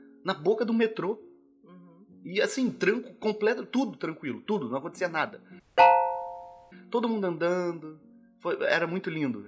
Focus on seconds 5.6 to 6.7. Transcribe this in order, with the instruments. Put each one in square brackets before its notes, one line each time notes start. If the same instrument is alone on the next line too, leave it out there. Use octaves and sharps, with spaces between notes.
[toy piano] C5 F5 A5 A#5